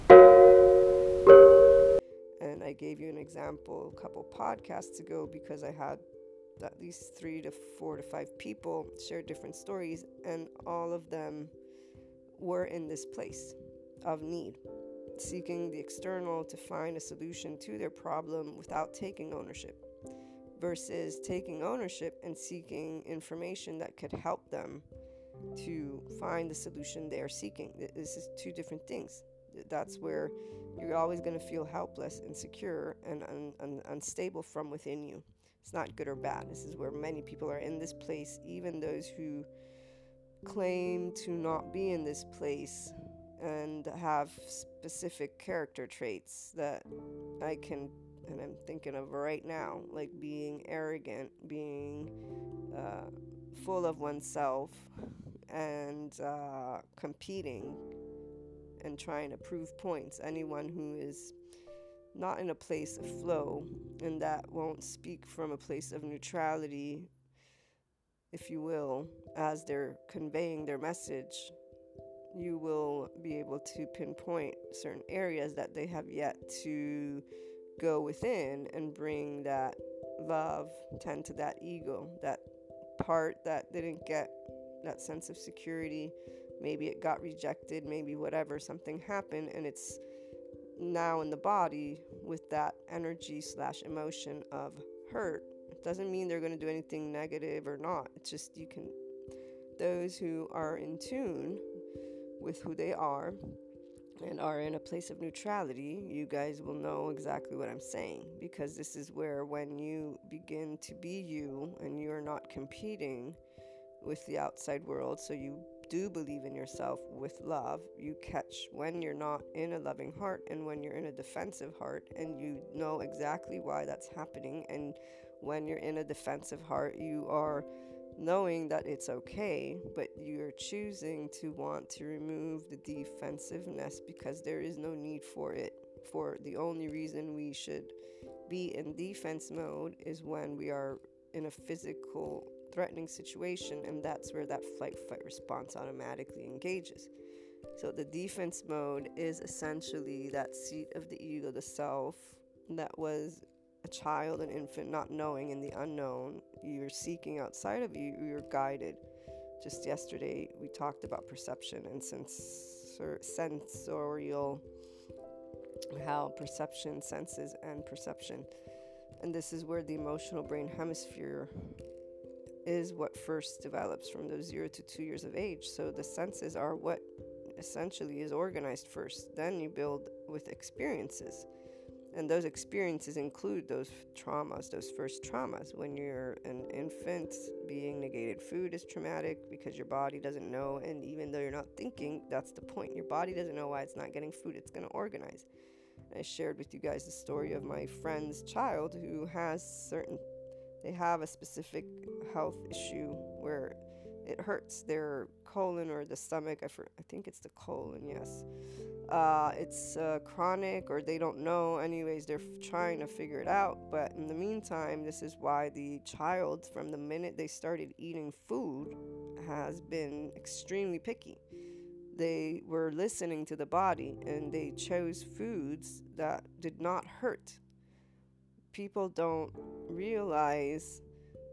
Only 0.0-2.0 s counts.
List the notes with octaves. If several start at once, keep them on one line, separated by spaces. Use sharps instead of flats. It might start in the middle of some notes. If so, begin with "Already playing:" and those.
F#4 A#4 C#5 F5
G4 A#4 C#5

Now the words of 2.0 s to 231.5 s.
And I gave you an example a couple podcasts ago because I had at least three to four to five people share different stories, and all of them were in this place of need seeking the external to find a solution to their problem without taking ownership, versus taking ownership and seeking information that could help them to find the solution they are seeking. This is two different things. That's where you're always going to feel helpless, insecure, and un- un- unstable from within you. It's not good or bad. This is where many people are in this place, even those who claim to not be in this place and have specific character traits that I can, and I'm thinking of right now, like being arrogant, being uh, full of oneself, and uh, competing and trying to prove points. Anyone who is not in a place of flow and that won't speak from a place of neutrality, if you will, as they're conveying their message, you will be able to pinpoint certain areas that they have yet to go within and bring that love, tend to that ego, that part that didn't get that sense of security. Maybe it got rejected, maybe whatever, something happened, and it's now in the body with that energy slash emotion of hurt. It doesn't mean they're going to do anything negative or not. It's just you can, those who are in tune with who they are and are in a place of neutrality, you guys will know exactly what I'm saying because this is where when you begin to be you and you're not competing with the outside world, so you do believe in yourself with love, you catch when you're not in a loving heart and when you're in a defensive heart, and you know exactly why that's happening. And when you're in a defensive heart, you are knowing that it's okay, but you're choosing to want to remove the defensiveness because there is no need for it. For the only reason we should be in defense mode is when we are in a physical threatening situation, and that's where that flight fight response automatically engages. So, the defense mode is essentially that seat of the ego, the self, that was a child, an infant, not knowing in the unknown. You're seeking outside of you, you're guided. Just yesterday, we talked about perception and sensor, sensorial, how perception, senses, and perception. And this is where the emotional brain hemisphere is what first develops from those zero to two years of age. So the senses are what essentially is organized first. Then you build with experiences. And those experiences include those traumas, those first traumas. When you're an infant, being negated food is traumatic because your body doesn't know. And even though you're not thinking, that's the point. Your body doesn't know why it's not getting food, it's going to organize. I shared with you guys the story of my friend's child who has certain they have a specific health issue where it hurts their colon or the stomach. I, for, I think it's the colon, yes. Uh, it's uh, chronic or they don't know. Anyways, they're f- trying to figure it out. But in the meantime, this is why the child, from the minute they started eating food, has been extremely picky. They were listening to the body and they chose foods that did not hurt people don't realize